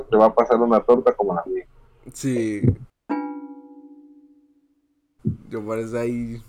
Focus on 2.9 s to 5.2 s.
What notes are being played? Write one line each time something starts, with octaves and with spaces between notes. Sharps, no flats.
C#4 D4 F4 B4 G5 G#5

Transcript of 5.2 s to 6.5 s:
yo por eso ahí